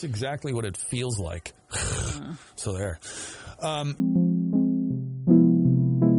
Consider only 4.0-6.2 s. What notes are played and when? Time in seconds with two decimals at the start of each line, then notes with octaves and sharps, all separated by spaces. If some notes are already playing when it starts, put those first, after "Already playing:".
Already playing: F3 G#3 C4
4.15 F3
4.53 G#3 C4
4.90 C3
5.27 F3 G#3 B3 E4
5.65 C3
6.02 F3 G#3 B3 E4